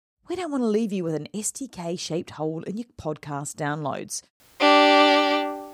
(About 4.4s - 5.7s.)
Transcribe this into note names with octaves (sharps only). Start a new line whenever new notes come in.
D4 G4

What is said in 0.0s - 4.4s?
We don't want to leave you with an STK shaped hole in your podcast downloads.